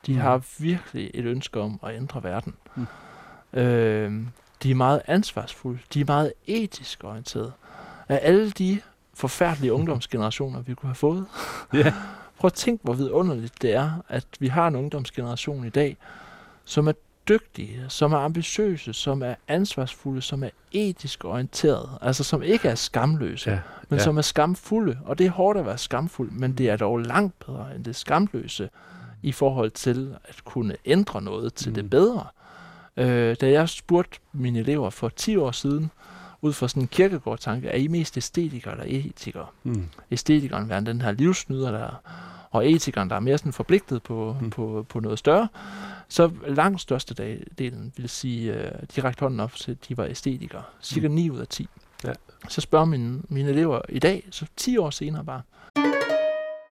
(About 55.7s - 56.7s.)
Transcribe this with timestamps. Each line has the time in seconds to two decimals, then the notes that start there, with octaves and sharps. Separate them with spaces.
55.76 D4
55.84 B4
55.93 C#5
56.01 A#4
56.09 D#5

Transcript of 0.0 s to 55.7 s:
De Mm. mm. har virkelig et ønske om at ændre verden. Mm. Øhm, de er meget ansvarsfulde. De er meget etisk orienterede. Af alle de forfærdelige ungdomsgenerationer, vi kunne have fået. Ja. Prøv at tænk, hvor vidunderligt det er, at vi har en ungdomsgeneration i dag, som er dygtige, som er ambitiøse, som er ansvarsfulde, som er etisk orienterede, altså som ikke er skamløse, Ja. men ja. som er skamfulde. Og det er hårdt at være skamfuld, men det er dog langt bedre end det skamløse i forhold til at kunne ændre noget til Mm. det bedre. Øh, da jeg spurgte mine elever for 10 år siden, ud fra sådan en kirkegård-tanke, er I mest æstetikere eller etikere? Mm. æstetikeren være den her livsnyder, der er, og etikeren, der er mere sådan forpligtet på, Mm. mm. på, på noget større, så langt største delen vil sige, de rakte hånden op til, at de var æstetikere. Cirka 9 ud af 10. Ja. Så spørger mine, mine elever i dag, så 10 år senere bare,